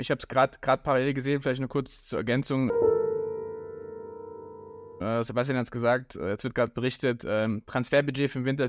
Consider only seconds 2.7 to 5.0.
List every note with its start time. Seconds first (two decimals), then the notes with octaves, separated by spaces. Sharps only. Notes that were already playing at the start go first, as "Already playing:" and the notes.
Already playing: A#4 B4
2.82 A4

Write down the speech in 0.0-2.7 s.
Ich habe es gerade parallel gesehen, vielleicht nur kurz zur Ergänzung.